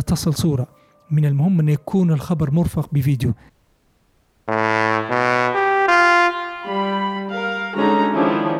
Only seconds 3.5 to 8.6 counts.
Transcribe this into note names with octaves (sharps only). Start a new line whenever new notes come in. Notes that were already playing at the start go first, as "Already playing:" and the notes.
A2
B2
G4
F4
G3 B5
A#4 F5
D3 G#3 C#4 D#4 F#4 A#5
D#3 F3 G#3 C#4 D4 E4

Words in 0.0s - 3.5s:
تصل صورة. من المهم أن يكون الخبر مرفق بفيديو.